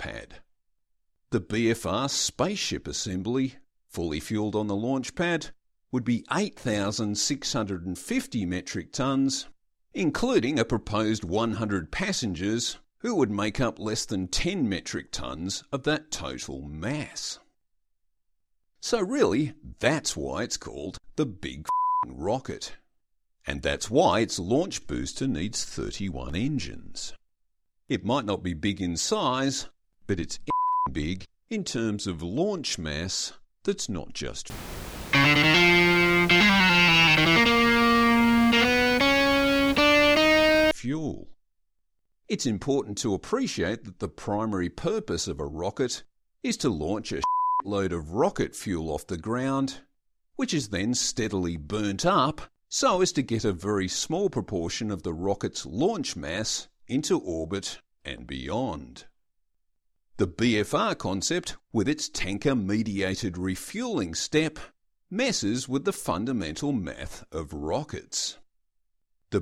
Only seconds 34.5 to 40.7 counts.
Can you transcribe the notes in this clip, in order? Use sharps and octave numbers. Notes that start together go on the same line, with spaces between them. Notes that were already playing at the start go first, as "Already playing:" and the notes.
C#3
D3
D3
D#3
F3
F3
G#3
G3
F#3
F3
E3
D#3
D#3
E3
A#3
A#3
A#3
B3
C#4
D4
D#4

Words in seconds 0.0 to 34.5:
pad. The BFR spaceship assembly, fully fueled on the launch pad, would be 8,650 metric tons, including a proposed 100 passengers who would make up less than 10 metric tons of that total mass. So really, that's why it's called the Big Rocket. And that's why its launch booster needs 31 engines. It might not be big in size, but it's big in terms of launch mass that's not just